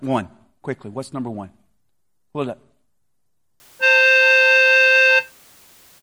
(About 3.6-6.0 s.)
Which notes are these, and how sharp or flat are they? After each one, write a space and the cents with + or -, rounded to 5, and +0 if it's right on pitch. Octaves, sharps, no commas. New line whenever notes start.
C5 +0 A#5 -45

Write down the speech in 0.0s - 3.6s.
One, quickly. What's number one? Pull it up.